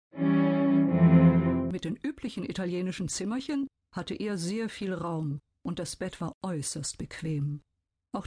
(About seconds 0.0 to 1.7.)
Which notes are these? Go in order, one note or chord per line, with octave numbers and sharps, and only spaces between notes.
E3 G3 C#4
F2 C3 E3 G#3 C4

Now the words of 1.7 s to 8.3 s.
mit den üblichen italienischen Zimmerchen hatte er sehr viel Raum und das Bett war äußerst bequem. Auch